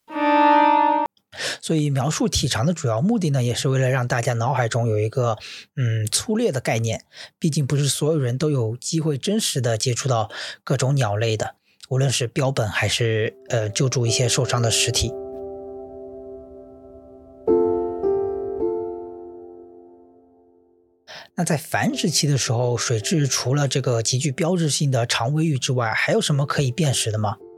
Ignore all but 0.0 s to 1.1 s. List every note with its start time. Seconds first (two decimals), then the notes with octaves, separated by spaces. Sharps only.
0.11 D4 D#4